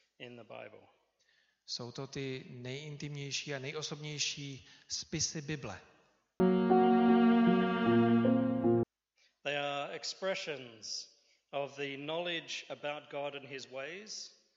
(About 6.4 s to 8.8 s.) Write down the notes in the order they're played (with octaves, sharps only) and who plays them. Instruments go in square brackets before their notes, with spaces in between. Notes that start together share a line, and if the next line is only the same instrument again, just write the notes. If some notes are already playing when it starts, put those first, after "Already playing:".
Already playing: [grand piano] F#3 [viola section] A#3
[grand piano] F#4
F#4
F#3
A#2
C4
A#2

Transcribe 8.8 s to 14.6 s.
They are expressions of the knowledge about God and his ways,